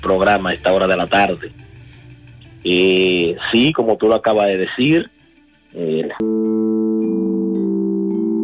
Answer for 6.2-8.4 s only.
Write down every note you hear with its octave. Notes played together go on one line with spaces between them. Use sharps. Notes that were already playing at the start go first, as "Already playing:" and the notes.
Already playing: A3 E4 A4
A3 E4
G3 B3 E4
G3 E4 G4
A3 E4